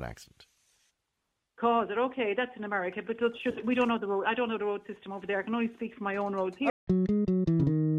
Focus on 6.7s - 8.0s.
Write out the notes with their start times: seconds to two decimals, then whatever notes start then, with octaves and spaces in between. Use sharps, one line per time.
6.89 F#3
7.09 G#3
7.28 F#3
7.47 E3
7.60 C#3
7.67 D#3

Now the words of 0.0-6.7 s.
an accident. Cause it okay, that's in America, but just, we don't know the road. I don't know the road system over there. I can only speak for my own roads here.